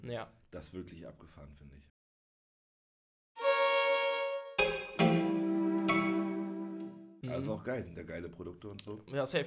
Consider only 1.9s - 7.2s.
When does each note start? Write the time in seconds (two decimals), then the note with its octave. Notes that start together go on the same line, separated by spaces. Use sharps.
3.39 A#4 C#5
4.59 G#4 C5 G#5
4.99 F3 G3 A3 E4 G4
5.89 E5 C#6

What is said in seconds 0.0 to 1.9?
Ja. Das ist wirklich abgefahren, finde ich.